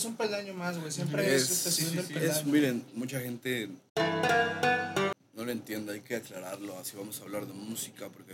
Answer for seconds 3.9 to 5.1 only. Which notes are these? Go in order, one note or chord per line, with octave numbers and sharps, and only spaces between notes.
G2 E3 A3
B3
A#3
B3
G3